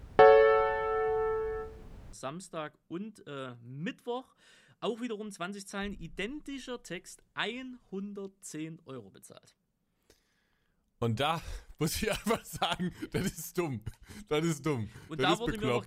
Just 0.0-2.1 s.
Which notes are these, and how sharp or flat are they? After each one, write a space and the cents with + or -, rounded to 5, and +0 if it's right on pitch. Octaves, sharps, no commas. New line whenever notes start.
A4 +0 C#5 +0 F#5 +0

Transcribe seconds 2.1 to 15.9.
Samstag und äh, Mittwoch, auch wiederum 20 Zeilen identischer Text 110 Euro bezahlt. Und da muss ich einfach sagen, das ist dumm. Das ist dumm. Und das da wurde mir noch bekloppt.